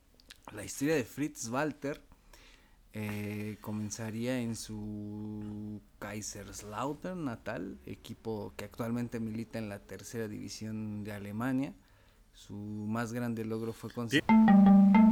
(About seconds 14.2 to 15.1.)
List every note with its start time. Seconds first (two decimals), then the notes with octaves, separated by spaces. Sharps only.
14.29 A3
14.48 G3
14.66 G3
14.94 A3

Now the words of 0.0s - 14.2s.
la historia de Fritz Walter Eh, comenzaría en su Kaiserslautern natal, equipo que actualmente milita en la tercera división de Alemania. Su más grande logro fue conseguir...